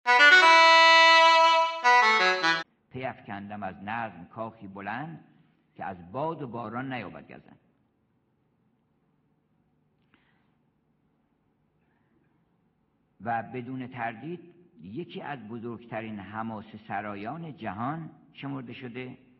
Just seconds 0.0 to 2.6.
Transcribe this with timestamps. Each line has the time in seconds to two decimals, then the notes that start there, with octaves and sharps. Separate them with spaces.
0.07 B3
0.19 D4
0.31 F#4
0.42 E4
1.84 B3
2.02 A3
2.19 F#3
2.43 E3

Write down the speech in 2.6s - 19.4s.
پیفکندم از نظم کاخی بلند که از باد و باران نیابد گزند. و بدون تردید یکی از بزرگترین حماس سرایان جهان شمرده شده.